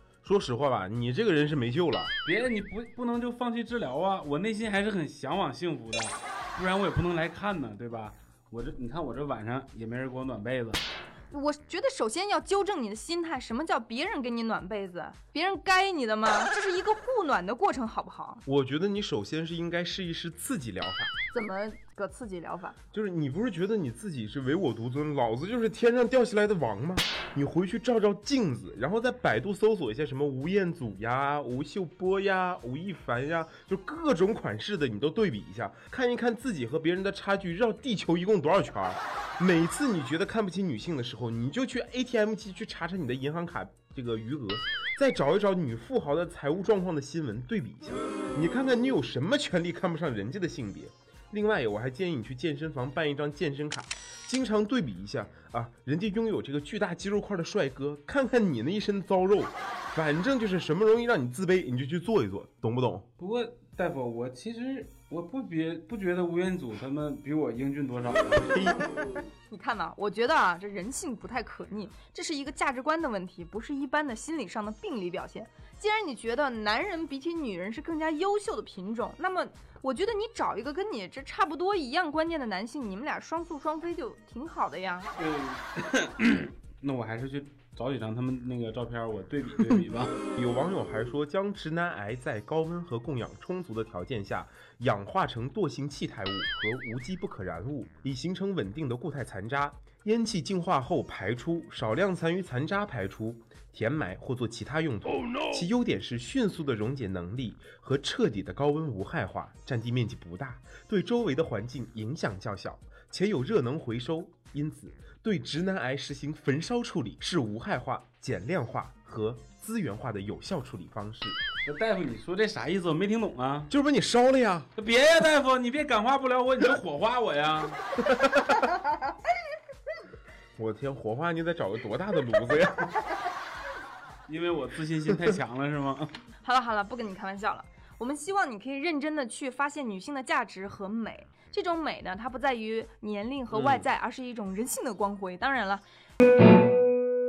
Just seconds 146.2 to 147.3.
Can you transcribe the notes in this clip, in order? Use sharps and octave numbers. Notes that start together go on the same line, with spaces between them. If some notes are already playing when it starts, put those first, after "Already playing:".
Already playing: B3
A#2 F#3 A3